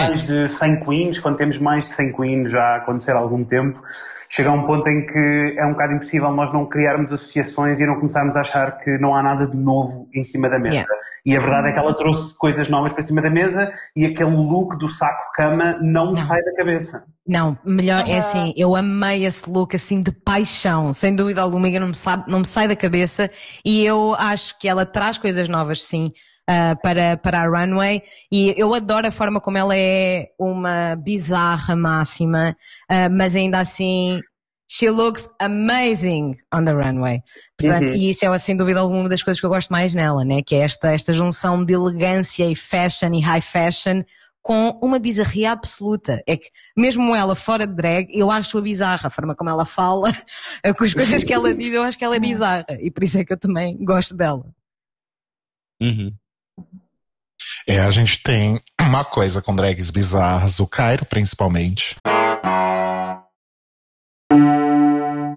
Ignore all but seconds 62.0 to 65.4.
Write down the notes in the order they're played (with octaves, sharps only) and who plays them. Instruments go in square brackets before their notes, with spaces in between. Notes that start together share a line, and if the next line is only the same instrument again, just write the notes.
[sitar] A2 G#3 A#3
F#2 F#4
[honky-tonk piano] D3